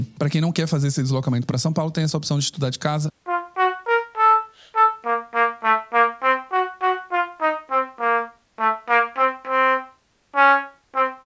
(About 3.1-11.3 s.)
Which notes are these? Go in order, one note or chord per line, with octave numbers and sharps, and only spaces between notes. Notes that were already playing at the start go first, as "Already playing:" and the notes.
F4
F#4
A#4
A4
A4
A#3
A#3
A3
A#3
C4
F#4
F#4
F4
D#4
C4
A#3
A3
A#3
C4
C4
C#4
C4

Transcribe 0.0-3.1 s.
Para quem não quer fazer esse deslocamento para São Paulo, tem essa opção de estudar de casa.